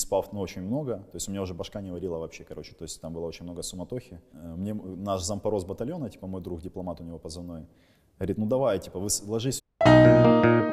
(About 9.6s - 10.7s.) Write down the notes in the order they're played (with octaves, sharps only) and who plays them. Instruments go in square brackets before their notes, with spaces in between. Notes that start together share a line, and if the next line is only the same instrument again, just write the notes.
[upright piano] E5
[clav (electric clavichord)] B1 [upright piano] D#4 D#5
[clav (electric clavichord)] A#2
A#3
A#2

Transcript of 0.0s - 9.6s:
спав, ну, очень много. То есть у меня уже башка не варила вообще, короче. То есть там было очень много суматохи. Э, Мне наш зампорос батальона, типа мой друг, дипломат у него позывной, говорит, ну давай, типа, вы ложись,